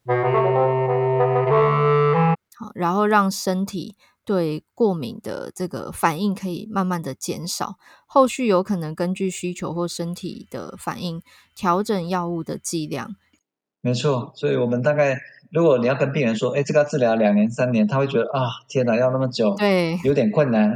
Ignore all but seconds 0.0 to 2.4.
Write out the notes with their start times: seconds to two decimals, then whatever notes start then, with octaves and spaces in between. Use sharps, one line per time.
0.08 B2 B3
0.24 C3 B3
0.34 A3
0.44 F#3
0.55 C4
0.87 C3 B3
1.20 B3
1.35 B3
1.46 C3
1.51 D3 A3
2.14 E3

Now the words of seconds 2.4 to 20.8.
好，然后让身体对过敏的这个反应可以慢慢的减少。后续有可能根据需求或身体的反应调整药物的剂量。没错，所以我们大概。如果你要跟病人说，哎，这个要治疗两年三年，他会觉得啊，天哪，要那么久，对，有点困难。